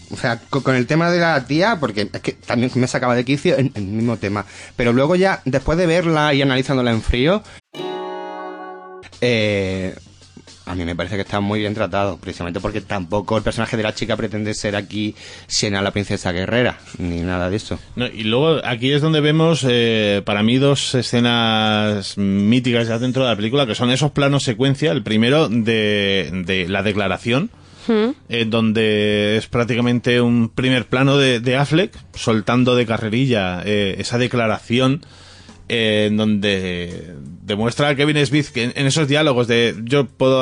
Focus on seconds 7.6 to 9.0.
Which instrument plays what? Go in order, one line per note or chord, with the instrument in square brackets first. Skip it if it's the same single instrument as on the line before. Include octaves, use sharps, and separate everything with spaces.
[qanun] F#3 D4 D5 [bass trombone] D#4 [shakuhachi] F#4 [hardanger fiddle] G#4